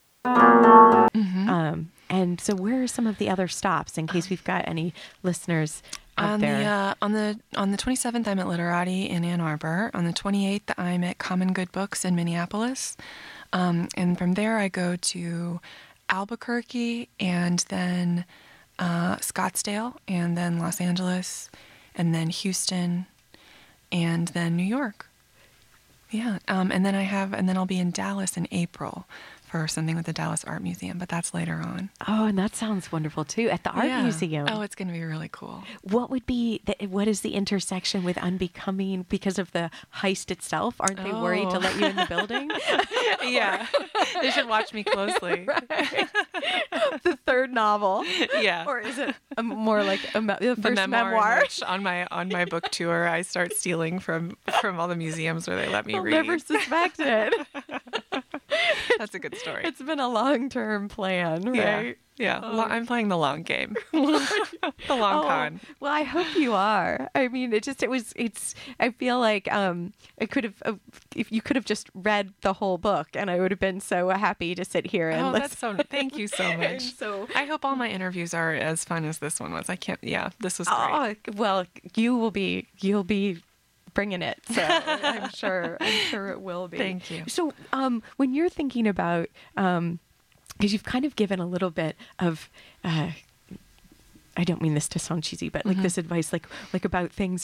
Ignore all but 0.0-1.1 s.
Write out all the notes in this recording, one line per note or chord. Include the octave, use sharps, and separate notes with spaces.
B3
A#2 F#3 A#3
A3
A2 F#3